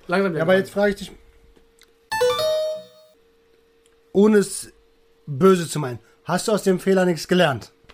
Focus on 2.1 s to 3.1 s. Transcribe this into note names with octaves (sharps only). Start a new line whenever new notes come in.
A5
B4
D6
D#5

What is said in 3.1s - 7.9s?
ohne es böse zu meinen, hast du aus dem Fehler nichts gelernt?